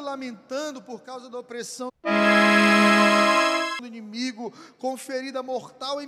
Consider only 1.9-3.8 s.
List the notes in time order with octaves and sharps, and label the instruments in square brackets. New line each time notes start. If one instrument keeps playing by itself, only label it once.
[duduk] G#3 [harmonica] C#4 E4 D#5 [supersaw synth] C6 E6 G#6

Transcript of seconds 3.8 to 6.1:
do inimigo, com ferida mortal em